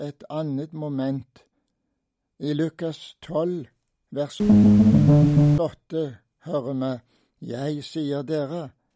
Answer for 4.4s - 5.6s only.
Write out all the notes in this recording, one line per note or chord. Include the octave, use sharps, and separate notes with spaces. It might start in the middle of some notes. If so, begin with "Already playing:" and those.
Already playing: G#3
G#2
G#2
A3
D3
D3
D3
D3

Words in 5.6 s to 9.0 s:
8, hører vi Jeg sier dere,